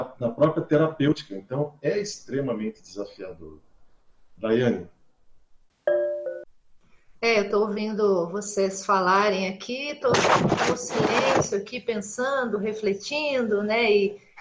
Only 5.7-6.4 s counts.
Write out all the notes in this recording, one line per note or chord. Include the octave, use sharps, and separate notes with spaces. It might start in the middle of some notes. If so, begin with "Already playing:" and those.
F4 D5
C5